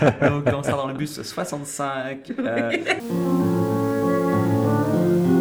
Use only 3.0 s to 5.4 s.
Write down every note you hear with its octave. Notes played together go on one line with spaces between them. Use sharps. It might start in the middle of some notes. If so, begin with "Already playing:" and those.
Already playing: A#3
F3 C#4
C4
A2 C#4
A3
F3
A2
D2 D4
D#4
F3
F4
F4
C3 F#4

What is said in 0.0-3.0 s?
Donc on sera dans le bus 65 euh,